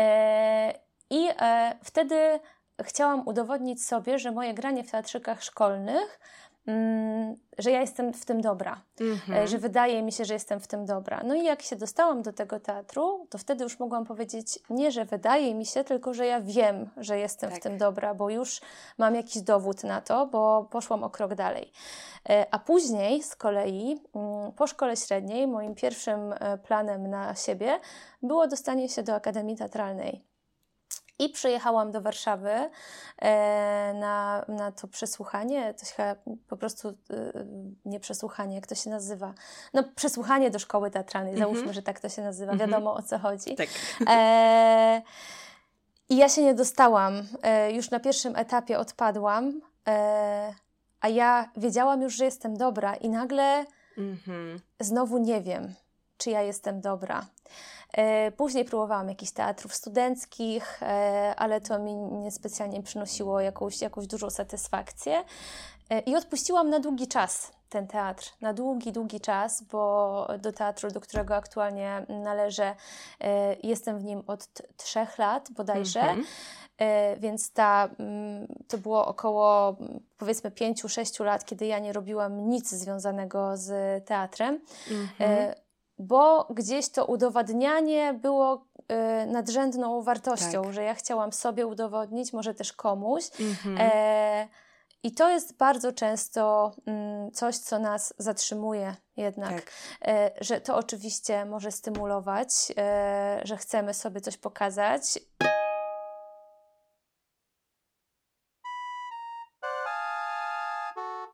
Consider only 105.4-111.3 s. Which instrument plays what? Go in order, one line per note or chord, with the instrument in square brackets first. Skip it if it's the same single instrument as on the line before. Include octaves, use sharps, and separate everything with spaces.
[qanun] D#5 G#5
[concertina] B5
A#5
C5 D5 F#5 F#6
F5 G#5 A5 D#6 F6
F#4 A4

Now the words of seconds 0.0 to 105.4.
E, I e, wtedy chciałam udowodnić sobie, że moje granie w teatrzykach szkolnych że ja jestem w tym dobra, mm-hmm. że wydaje mi się, że jestem w tym dobra. No i jak się dostałam do tego teatru, to wtedy już mogłam powiedzieć nie, że wydaje mi się, tylko że ja wiem, że jestem tak. w tym dobra, bo już mam jakiś dowód na to, bo poszłam o krok dalej. E, a później z kolei mm, po szkole średniej moim pierwszym planem na siebie było dostanie się do Akademii Teatralnej. I przyjechałam do Warszawy e, na, na to przesłuchanie, to się po prostu e, nie przesłuchanie, jak to się nazywa? No, przesłuchanie do szkoły teatralnej, mm -hmm. załóżmy, że tak to się nazywa, mm -hmm. wiadomo o co chodzi. Tak. E, I ja się nie dostałam. E, już na pierwszym etapie odpadłam, e, a ja wiedziałam już, że jestem dobra, i nagle mm -hmm. znowu nie wiem, czy ja jestem dobra. E, później próbowałam jakichś teatrów studenckich, e, ale to mi niespecjalnie przynosiło jakąś, jakąś dużą satysfakcję. E, I odpuściłam na długi czas ten teatr, na długi, długi czas, bo do teatru, do którego aktualnie należę, jestem w nim od trzech lat bodajże. Mm -hmm. Więc ta, mm, to było około powiedzmy pięciu, sześciu lat, kiedy ja nie robiłam nic związanego z teatrem. Mm -hmm bo gdzieś to udowadnianie było y, nadrzędną wartością, tak. że ja chciałam sobie udowodnić, może też komuś. Mhm. E, I to jest bardzo często mm, coś, co nas zatrzymuje jednak, tak. e, że to oczywiście może stymulować, e, że chcemy sobie coś pokazać,